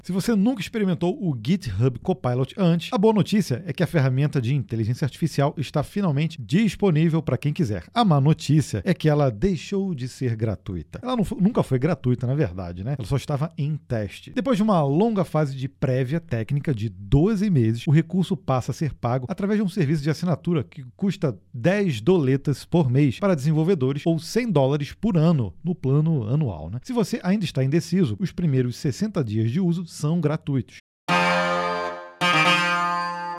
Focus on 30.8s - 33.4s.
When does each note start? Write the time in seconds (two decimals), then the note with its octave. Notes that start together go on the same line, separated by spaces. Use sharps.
31.08 F2 F3
32.21 F3
32.33 D#3
32.45 F3